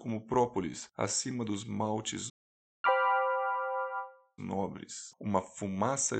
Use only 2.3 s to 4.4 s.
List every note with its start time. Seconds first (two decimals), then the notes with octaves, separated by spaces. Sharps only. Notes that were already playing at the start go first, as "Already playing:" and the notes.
2.84 C5 G5 B5 D6 F6